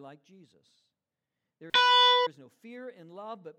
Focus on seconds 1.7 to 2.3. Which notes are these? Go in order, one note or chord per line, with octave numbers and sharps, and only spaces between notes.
B4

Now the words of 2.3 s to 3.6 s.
is no fear in love, but